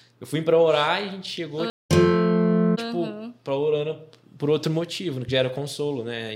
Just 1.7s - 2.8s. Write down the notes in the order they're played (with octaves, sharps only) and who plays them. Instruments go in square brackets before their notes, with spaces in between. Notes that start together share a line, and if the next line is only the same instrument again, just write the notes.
[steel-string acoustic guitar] F3 A3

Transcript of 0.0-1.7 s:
eu fui para orar e a gente chegou, uhum.